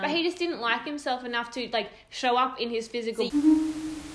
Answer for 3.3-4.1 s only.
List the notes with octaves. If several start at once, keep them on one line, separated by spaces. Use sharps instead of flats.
D4
D#4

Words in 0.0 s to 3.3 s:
but he just didn't like himself enough to like show up in his physical So